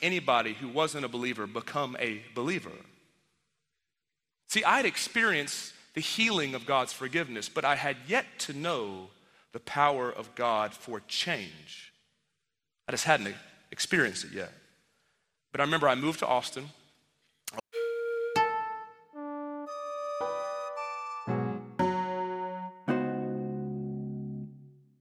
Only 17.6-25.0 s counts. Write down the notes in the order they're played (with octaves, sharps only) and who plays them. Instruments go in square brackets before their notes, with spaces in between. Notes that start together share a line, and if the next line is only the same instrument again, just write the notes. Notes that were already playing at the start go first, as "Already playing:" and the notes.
[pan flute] A#4
[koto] A4
[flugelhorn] D4
[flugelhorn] D5 [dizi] D#6
[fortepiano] B4 G5 B5
[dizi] A5 [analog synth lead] D6
[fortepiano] G#2 F#3 [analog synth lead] B2 [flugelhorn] G#4
[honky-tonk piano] F#3
[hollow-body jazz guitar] C#2 B3 D#4 F#4 C5